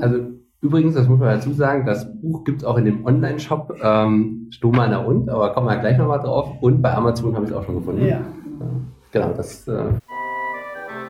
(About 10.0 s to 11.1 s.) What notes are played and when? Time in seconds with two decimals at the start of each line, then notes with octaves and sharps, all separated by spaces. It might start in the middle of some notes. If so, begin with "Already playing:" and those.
10.09 C3 D#3 B3 B5
10.53 D5
10.75 E2 C#4 G5
10.88 C3 A3